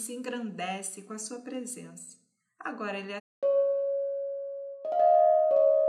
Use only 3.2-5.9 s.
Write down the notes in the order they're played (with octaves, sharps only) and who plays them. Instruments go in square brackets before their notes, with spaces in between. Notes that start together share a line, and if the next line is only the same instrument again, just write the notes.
[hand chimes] C#5
D#5
F5
D#5
C#5
D#5